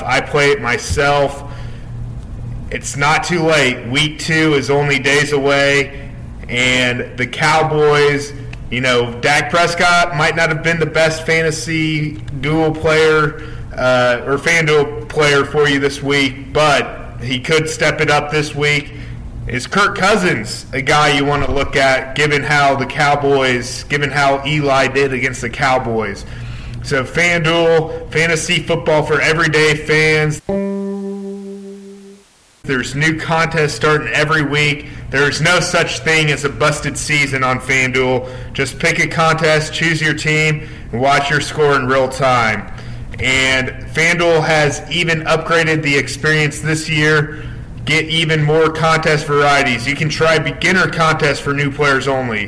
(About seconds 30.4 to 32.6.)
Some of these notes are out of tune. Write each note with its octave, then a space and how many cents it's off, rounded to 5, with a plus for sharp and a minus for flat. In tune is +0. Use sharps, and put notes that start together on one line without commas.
G3 +15